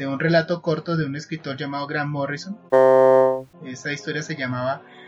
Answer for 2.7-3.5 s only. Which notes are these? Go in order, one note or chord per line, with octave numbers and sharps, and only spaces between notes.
C3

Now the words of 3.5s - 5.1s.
Esta historia se llamaba